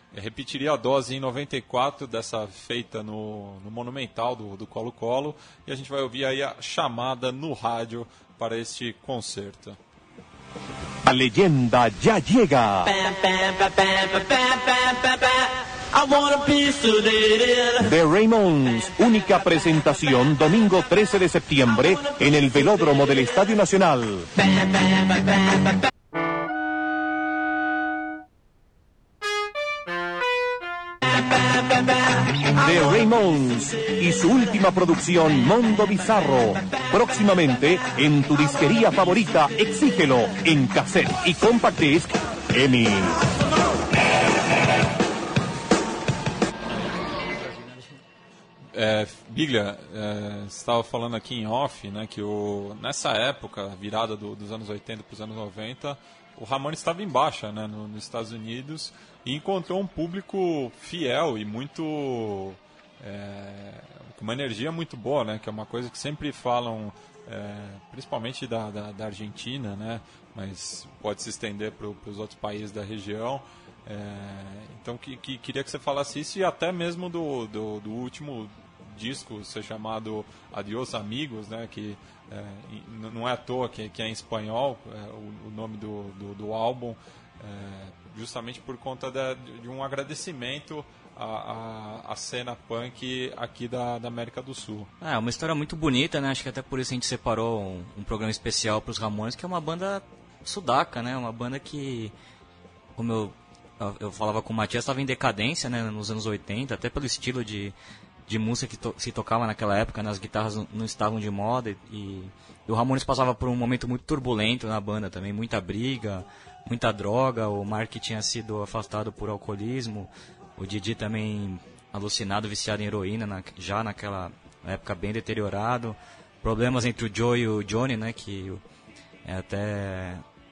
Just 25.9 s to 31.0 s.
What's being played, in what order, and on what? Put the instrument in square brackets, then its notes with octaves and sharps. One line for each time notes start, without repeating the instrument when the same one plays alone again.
[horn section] D3 E3 D4
D#4 F#5
G#4
D5
F3
B4
F4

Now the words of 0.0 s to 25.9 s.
É, repetiria a dose em 94, dessa feita no, no Monumental do Colo-Colo. E a gente vai ouvir aí a chamada no rádio para este concerto. A leyenda ya llega. The Raymonds, única presentación domingo 13 de septiembre en el velódromo del Estadio Nacional.